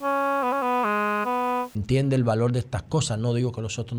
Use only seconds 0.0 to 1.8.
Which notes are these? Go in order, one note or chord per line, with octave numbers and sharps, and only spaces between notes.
C#4
B3
C#4
B3
G#3
B3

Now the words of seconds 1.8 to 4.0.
entiende el valor de estas cosas, no digo que los otros